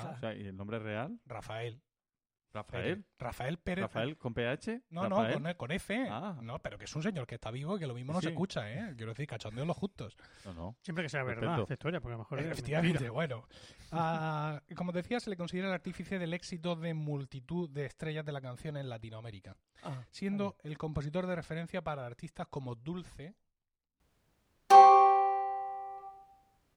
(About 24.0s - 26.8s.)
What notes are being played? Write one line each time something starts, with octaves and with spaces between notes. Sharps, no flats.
G4 C5 C#6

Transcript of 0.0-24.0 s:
Botija. O sea, ¿y el nombre real? Rafael. Rafael. Rafael Pérez. Rafael con PH. No, Rafael. no, con, con F. Ah. No, pero que es un señor que está vivo y que lo mismo no Sí. se escucha, ¿eh? Quiero decir, cachondeo los justos. No, no. Siempre que sea verdad esta historia, porque a lo mejor es Efectivamente, bueno. Ah, como decía, se le considera el artífice del éxito de multitud de estrellas de la canción en Latinoamérica, Ah, siendo el compositor de referencia para artistas como Dulce.